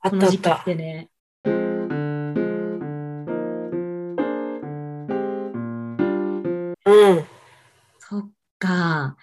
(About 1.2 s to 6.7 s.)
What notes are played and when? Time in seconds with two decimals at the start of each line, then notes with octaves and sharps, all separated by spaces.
1.45 F3 G#3 C4
1.90 D3
2.36 F3 G#3
2.81 D3
3.27 F3 A#3 D#4
3.72 F3
4.18 A#3 D4 G#4 C5
4.63 D3
5.09 G#3 C4 G4
5.54 A#2
5.99 G3 D4 F4
6.45 F3